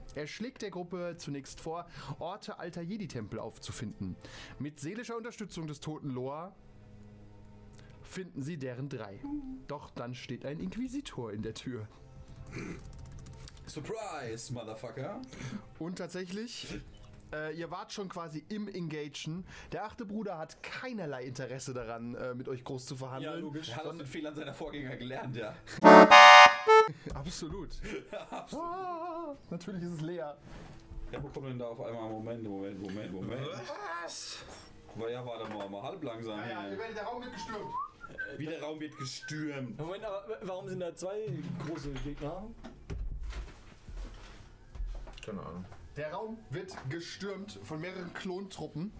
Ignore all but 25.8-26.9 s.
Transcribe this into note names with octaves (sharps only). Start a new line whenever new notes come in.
F#3 A3 D4 D#4
D5 F#5 G#5 A#5 C6 D#6
A4